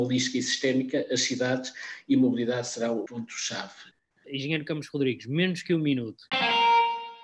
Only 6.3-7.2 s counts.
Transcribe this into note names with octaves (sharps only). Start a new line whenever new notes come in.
C4
A#3
A#4